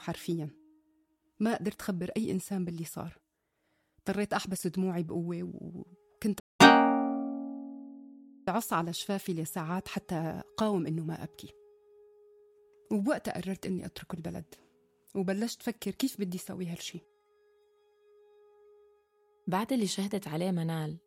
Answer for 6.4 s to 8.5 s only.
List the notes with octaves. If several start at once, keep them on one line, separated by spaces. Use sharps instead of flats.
A#3 C#4 D#5 F#5 G5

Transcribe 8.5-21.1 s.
عص على شفافي لساعات حتى قاوم إنه ما أبكي. وبوقتها قررت إني أترك البلد. وبلشت فكر كيف بدي سوي هالشي. بعد اللي شهدت عليه منال